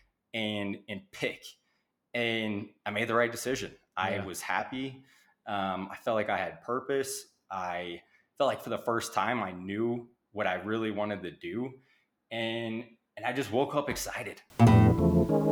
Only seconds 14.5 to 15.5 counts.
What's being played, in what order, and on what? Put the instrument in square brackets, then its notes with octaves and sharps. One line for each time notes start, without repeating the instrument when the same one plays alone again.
[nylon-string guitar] A#2
[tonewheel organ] F2 D3 G3 B3 [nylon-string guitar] A2
[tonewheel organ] E2 C#3 F3 A3
D#3 G#3 C#4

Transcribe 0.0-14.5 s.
and and pick. And I made the right decision. I was happy. Um, I felt like I had purpose. I felt like for the first time I knew what I really wanted to do, and and I just woke up excited.